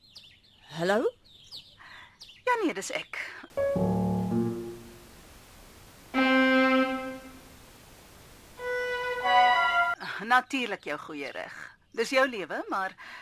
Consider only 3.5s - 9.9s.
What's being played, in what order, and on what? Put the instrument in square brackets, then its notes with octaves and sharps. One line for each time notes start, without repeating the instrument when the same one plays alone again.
[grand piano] C#5
D1
A#2
[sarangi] C4
[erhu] B4
[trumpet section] B3 C#5 F#5 [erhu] B5
[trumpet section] F5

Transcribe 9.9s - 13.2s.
Natuurlik jou goeie reg. Dis jou lewe, maar